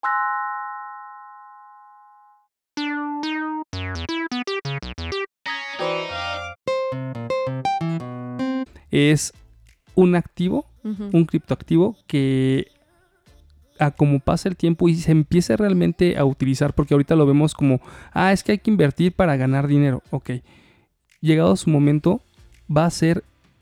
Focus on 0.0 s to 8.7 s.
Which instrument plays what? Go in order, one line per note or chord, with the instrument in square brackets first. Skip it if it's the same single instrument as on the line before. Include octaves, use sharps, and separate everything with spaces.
[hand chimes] G#5 C6 E6 F#6 A#6
[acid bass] D4
D#4
F#2
E2
E4
B3
G4
C#3
B1
E2
G4
[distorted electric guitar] C#4 [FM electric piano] A#5 D#6 G#6 [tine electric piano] A#6 B6
[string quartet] E3 [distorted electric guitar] D#4 [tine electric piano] F#4 [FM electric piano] C5 D5 G5
[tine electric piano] F2 [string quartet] F5 D6
[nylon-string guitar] C5
C3
A#2
C5
C3
G5
E3
B2
C4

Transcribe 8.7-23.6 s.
es un activo, un criptoactivo que a como pasa el tiempo y se empiece realmente a utilizar, porque ahorita lo vemos como, ah, es que hay que invertir para ganar dinero. Ok, llegado su momento, va a ser